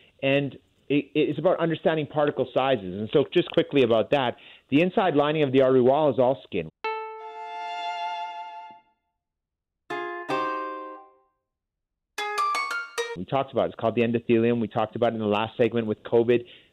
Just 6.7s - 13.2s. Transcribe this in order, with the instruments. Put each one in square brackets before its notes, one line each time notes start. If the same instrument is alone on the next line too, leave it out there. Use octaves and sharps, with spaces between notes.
[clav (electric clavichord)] A4
[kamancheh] F5 A5
[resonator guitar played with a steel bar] F4 G#4
D#4 F#4 G4 C5
[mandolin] G#4
D6
C#6
F6
A#4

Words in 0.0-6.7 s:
And it, it's about understanding particle sizes. And so, just quickly about that, the inside lining of the artery wall is all skin.